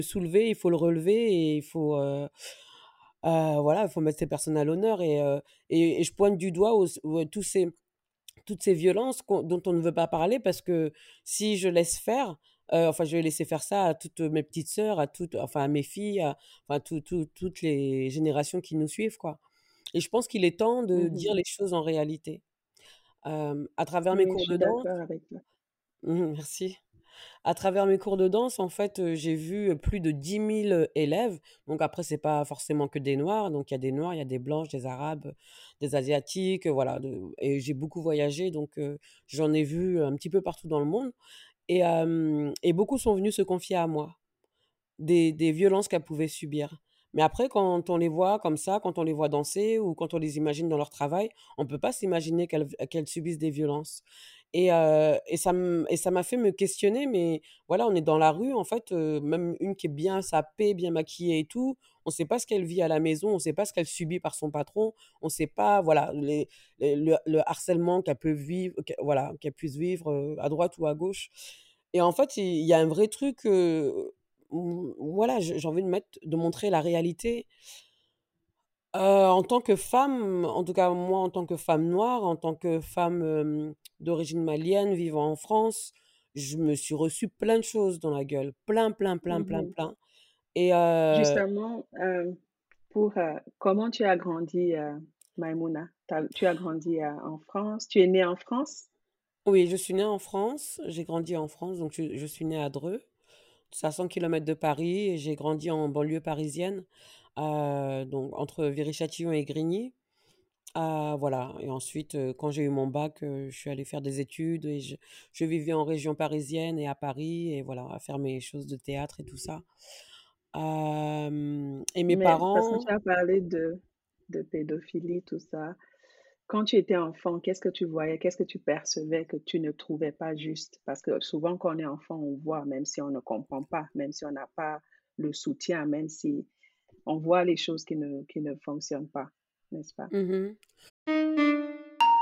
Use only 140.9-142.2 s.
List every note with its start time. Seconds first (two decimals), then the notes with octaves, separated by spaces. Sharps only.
141.08 D#4
141.38 D4
142.01 A#5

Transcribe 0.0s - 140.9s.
soulever, il faut le relever, et il faut euh, euh, voilà, il faut mettre ces personnes à l'honneur et, et, et, je pointe du doigt aux, aux, tous ces, toutes ces violences dont on ne veut pas parler parce que si je laisse faire, euh, enfin, je vais laisser faire ça à toutes mes petites sœurs, à toutes, enfin, à mes filles, à, enfin, tout, tout, toutes les générations qui nous suivent, quoi. Et je pense qu'il est temps de mmh dire les choses en réalité. Euh, à travers oui, mes cours de danse. Avec toi. Mmh, merci. À travers mes cours de danse, en fait, euh, j'ai vu plus de 10 000 élèves. Donc après, c'est pas forcément que des noirs. Donc il y a des noirs, il y a des blanches, des arabes, des asiatiques, voilà. Et j'ai beaucoup voyagé, donc euh, j'en ai vu un petit peu partout dans le monde. Et, euh, et beaucoup sont venus se confier à moi des, violences qu'elles pouvaient subir. Mais après, quand on les voit comme ça, quand on les voit danser ou quand on les imagine dans leur travail, on peut pas s'imaginer qu'elles subissent des violences. Et, euh, et ça m'a fait me questionner. Mais voilà, on est dans la rue en fait, euh, même une qui est bien sapée, bien maquillée et tout. On sait pas ce qu'elle vit à la maison, on sait pas ce qu'elle subit par son patron, on sait pas voilà les, les le, le, harcèlement qu'elle peut vivre, voilà qu'elle puisse vivre euh, à droite ou à gauche. Et en fait, il y a un vrai truc. Euh, voilà, j'ai envie de mettre, de montrer la réalité. Euh, en tant que femme, en tout cas moi en tant que femme noire, en tant que femme d'origine malienne vivant en France, je me suis reçu plein de choses dans la gueule, plein, plein, plein, Mmh plein, mh. plein. Et euh, Justement, heu, pour, heu, comment tu as grandi, Maïmouna? Tu as tu as grandi, en France? Tu es née en France? oui, je suis née en France, j'ai grandi en France, donc je, je suis née à Dreux. C'est à 100 km de Paris et j'ai grandi en banlieue parisienne, euh, donc entre Viry-Châtillon et Grigny. Euh, voilà. Et ensuite, euh, quand j'ai eu mon bac, euh, je suis allée faire des études et je, je, vivais en région parisienne et à Paris et voilà, à faire mes choses de théâtre et tout ça. Euh, et mes Mais parce que parents. tu as parlé de, de pédophilie, tout ça. Quand tu étais enfant, qu'est-ce que tu voyais, qu'est-ce que tu percevais que tu ne trouvais pas juste? Parce que souvent, quand on est enfant, on voit, même si on ne comprend pas, même si on n'a pas le soutien, même si on voit les choses qui ne, qui ne fonctionnent pas, n'est-ce pas? Mm -hmm.